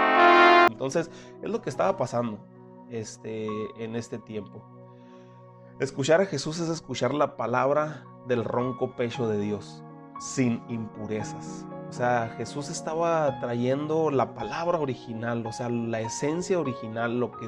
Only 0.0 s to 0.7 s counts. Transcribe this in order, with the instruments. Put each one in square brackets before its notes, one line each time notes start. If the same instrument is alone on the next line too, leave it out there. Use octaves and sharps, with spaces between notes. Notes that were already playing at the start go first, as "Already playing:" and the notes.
Already playing: [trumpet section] A3 C4 D#4 F#4
F4 F5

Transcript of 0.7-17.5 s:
Entonces es lo que estaba pasando este, en este tiempo. Escuchar a Jesús es escuchar la palabra del ronco pecho de Dios, sin impurezas. O sea, Jesús estaba trayendo la palabra original, o sea, la esencia original, lo que